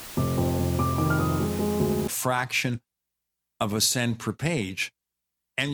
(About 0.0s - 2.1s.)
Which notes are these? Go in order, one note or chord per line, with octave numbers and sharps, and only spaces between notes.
F1 D6
F2
F1
F1 D6
D#3 D6
F6
F2 D#6
G#3
G#3
D2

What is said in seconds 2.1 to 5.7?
fraction of a cent per page. And